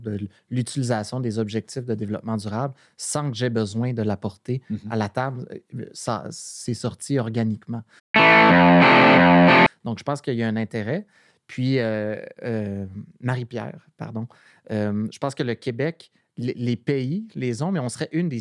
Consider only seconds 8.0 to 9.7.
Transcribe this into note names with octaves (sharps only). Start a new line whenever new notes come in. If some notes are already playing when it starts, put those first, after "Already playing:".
E3 A3
F2
C3 F3 A3 D4
F2
C3 F3 A3 D4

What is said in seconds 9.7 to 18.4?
Donc, je pense qu'il y a un intérêt. Puis, euh, euh, Marie-Pierre, pardon. Euh, je pense que le Québec, les pays les ont, mais on serait une des